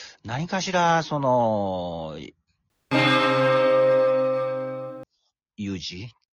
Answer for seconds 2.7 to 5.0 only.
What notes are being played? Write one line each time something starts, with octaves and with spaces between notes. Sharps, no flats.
C3 C4 D#4